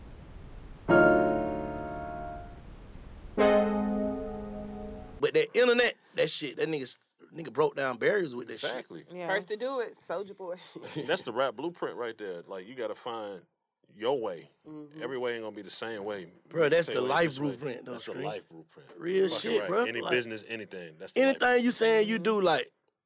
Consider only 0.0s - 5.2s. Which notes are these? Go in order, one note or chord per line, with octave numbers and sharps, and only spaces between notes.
D2 F#3 D#4 F4 C#5 F6
G#3 C4 G#4 A4 D#5 F#5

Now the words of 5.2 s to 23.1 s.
But that internet, that shit, that nigga nigga broke down barriers with that Exactly. Yeah. First to do it, Soulja Boy. That's the rap blueprint right there. Like you got to find your way. Mm-hmm. Every way ain't gonna be the same way. Bro, that's the life this way. blueprint, though, That's the Scream. life blueprint. Real Fucking shit, right. bro. Any Like- business, anything. That's the Anything you saying you do, like,